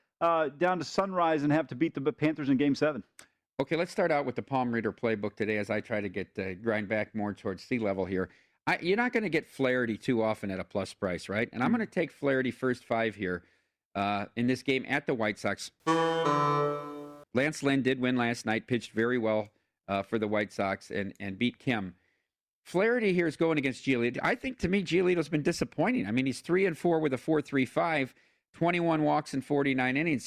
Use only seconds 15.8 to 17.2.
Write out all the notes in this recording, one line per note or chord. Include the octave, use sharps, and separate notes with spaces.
E3
D3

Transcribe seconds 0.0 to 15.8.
uh, down to Sunrise and have to beat the Panthers in Game Seven. Okay, let's start out with the Palm Reader playbook today as I try to get uh, grind back more towards sea level here. I, you're not going to get Flaherty too often at a plus price, right? And I'm going to take Flaherty first five here uh, in this game at the White Sox.